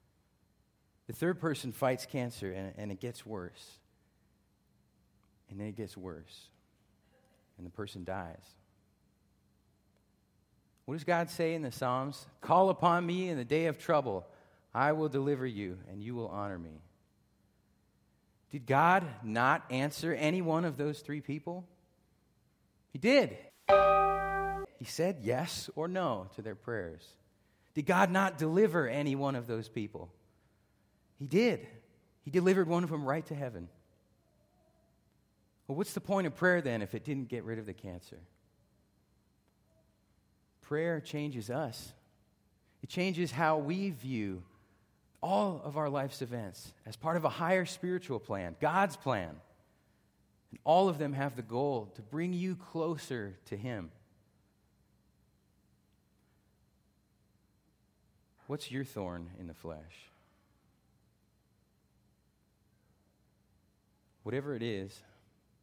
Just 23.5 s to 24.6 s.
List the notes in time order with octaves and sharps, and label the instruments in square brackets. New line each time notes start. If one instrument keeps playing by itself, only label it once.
[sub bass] A1 [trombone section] G4 [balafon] D5 [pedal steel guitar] G5 D#6